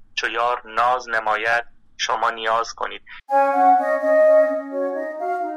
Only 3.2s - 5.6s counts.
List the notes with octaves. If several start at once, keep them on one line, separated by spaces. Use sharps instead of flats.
C#4 G#5
C#4 F#5
C#4 D#5
C#4 D#5
C#4
C#4
F#4 C#5
D#4 D#5
F#4 F5
D#4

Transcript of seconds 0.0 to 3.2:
چو یار ناز نماید شما نیاز کنید.